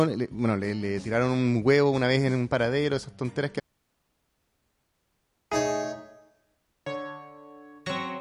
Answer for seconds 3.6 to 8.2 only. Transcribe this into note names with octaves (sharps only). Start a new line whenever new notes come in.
A3 D#4 G#4 C#5
D3 C#5
F#3 C4 C#6 A#6